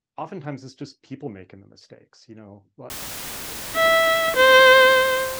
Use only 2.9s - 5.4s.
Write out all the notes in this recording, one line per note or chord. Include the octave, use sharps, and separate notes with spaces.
E5
C5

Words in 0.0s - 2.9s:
oftentimes it's just people making the mistakes you know